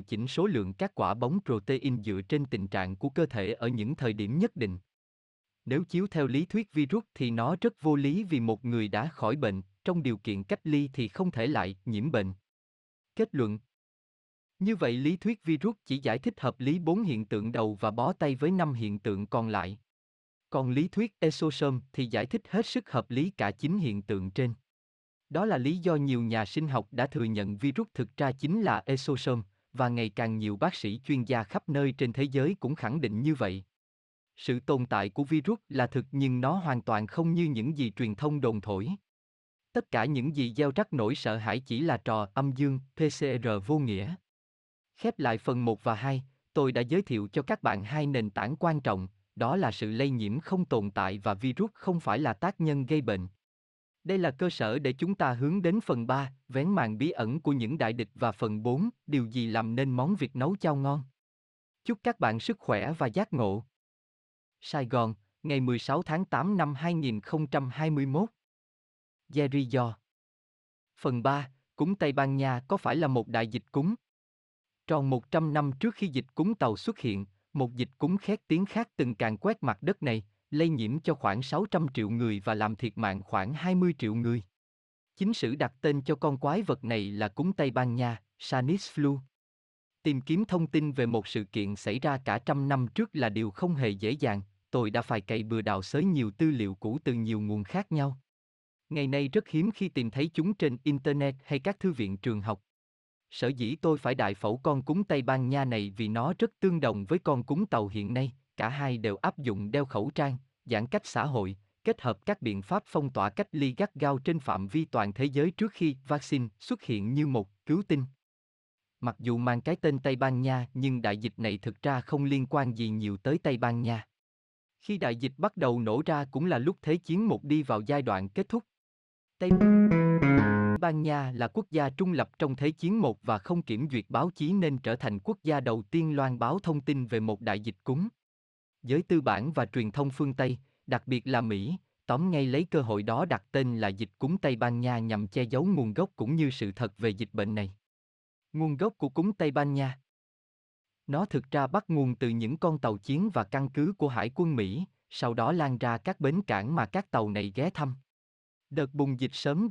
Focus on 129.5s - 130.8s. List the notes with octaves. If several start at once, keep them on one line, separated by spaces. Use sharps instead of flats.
F#3
G#3
E3
C#3
G#2